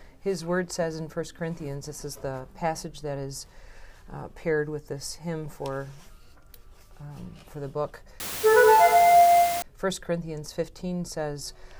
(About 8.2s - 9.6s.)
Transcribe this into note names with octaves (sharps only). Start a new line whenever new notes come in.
A4
B4
A5
F5
F5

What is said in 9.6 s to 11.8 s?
1 Corinthians 15 says,